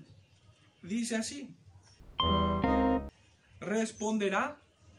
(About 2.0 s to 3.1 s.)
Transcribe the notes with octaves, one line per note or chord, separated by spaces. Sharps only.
E2 G3 C6
C#2 C4 D#4 A#4 F5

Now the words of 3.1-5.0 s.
responderá